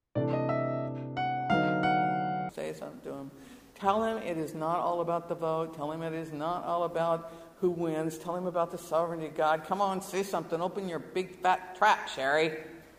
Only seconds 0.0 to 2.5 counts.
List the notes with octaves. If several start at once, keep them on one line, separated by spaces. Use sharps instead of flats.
C3 E3 A3 D4 D5
D#5
E5
F#5
D3 F#3 B3 D#4 F5
F#5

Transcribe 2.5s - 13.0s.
Say something to him. Tell him it is not all about the vote. Tell him it is not all about who wins. Tell him about the sovereignty of God. Come on, say something. Open your big fat trap, Sherry.